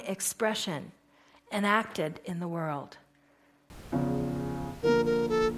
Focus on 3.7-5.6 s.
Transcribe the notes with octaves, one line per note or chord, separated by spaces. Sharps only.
E2 C#3 F3
D3 F3 A#3 A#4
A#4
A4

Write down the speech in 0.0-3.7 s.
expression enacted in the world.